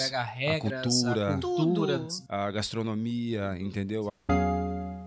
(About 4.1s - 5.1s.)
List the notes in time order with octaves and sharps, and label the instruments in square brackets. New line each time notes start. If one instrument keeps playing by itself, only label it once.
[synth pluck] E2 F#3 C#4 G#4 F5 C7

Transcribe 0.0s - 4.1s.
pega A regras, cultura. a cultura. A gastronomia, entendeu?